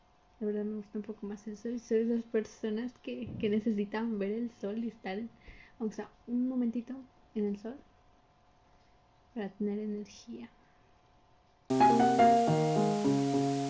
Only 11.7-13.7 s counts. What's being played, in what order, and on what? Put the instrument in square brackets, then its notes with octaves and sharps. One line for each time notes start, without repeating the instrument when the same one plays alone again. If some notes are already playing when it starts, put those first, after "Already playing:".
Already playing: [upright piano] C3
G#5
A#3
F#5
A#3 F5
D#3
G#3
C#3
C#3